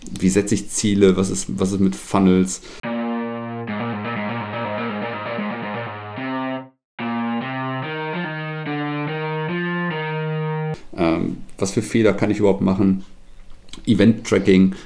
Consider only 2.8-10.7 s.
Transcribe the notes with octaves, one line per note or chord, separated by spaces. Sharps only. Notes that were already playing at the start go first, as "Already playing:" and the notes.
A#2
G#2
A#2
G#2
A#2
G#2
A#2
G#2
A#2
G#2
A#2
G#2
A#2
G#2
A#2
G#2
A#2
G#2
A#2
G#2
C3
A#2
C3
D#3
F3
D#3
D3
D#3
F3
D#3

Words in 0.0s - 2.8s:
wie setze ich Ziele, was ist, was ist mit Funnels,